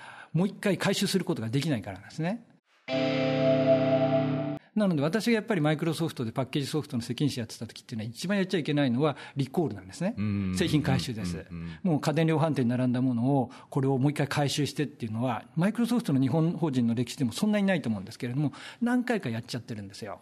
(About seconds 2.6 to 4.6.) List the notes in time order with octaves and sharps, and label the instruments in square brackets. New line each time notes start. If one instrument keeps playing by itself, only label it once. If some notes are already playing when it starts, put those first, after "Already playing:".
[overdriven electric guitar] D3 C4 [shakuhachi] E5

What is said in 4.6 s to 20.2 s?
なので私がやっぱりマイクロソフトでパッケージソフトの責任者やってた時っていうのは一番やっちゃいけないのはリコールなんですね。製品回収です。もう家電量販店に並んだものをこれをもう一回回収してっていうのはマイクロソフトの日本法人の歴史でもそんなにないと思うんですけれども何回かやっちゃってるんですよ。